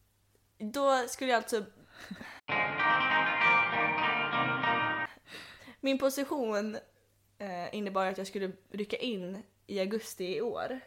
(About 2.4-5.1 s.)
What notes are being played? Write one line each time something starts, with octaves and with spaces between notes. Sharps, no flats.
D3 F3 G#3
D#3 A#3 G4
C4
C4
D#3 G#3 D#4
F4
A#2 F3 A#3 G4
D#3 G3 A#3
D#4
D3 G3 A#3 F4
C3 D#3 G3 A#3
A#2 G3 A#3 D#4